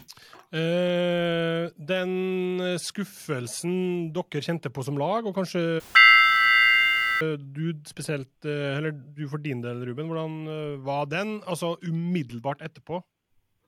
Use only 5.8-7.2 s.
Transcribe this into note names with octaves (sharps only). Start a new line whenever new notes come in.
E6 G6 B6 C7 F7